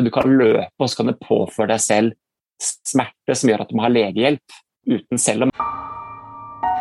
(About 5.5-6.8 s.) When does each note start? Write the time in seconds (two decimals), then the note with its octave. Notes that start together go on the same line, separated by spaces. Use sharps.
5.60 A#5 D6
6.63 F#5 A#5